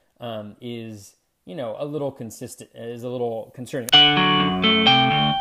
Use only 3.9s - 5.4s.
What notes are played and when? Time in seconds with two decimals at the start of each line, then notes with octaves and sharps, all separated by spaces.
3.93 D3 F#5
4.17 F#3
4.40 F#2
4.64 A3
4.87 C3 G5
5.11 D2